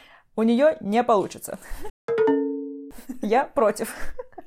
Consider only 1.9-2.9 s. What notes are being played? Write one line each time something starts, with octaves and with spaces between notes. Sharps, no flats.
A#4
A4
C#4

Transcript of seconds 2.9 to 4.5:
Я против.